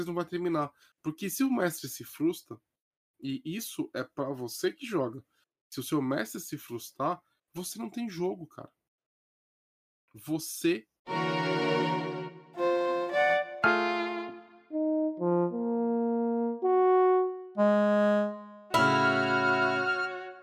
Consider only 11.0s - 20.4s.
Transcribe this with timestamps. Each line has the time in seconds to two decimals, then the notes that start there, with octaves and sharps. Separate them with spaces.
11.10 D3 E3 A#3 F#4 A#4 C#5
12.56 F4 C5
13.12 D5 F#5
13.64 A3 F4 G#4 F6
14.72 D#4
15.20 F3
15.52 A#3
16.64 F#4
17.58 G#3
18.74 A2 C#3 E4 F#4 C#5 F6